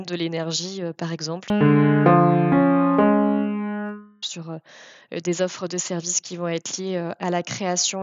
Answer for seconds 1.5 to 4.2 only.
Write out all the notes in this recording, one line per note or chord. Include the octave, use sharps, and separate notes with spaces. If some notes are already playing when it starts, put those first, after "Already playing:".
Already playing: G#3
D3
F3
C#4
G#3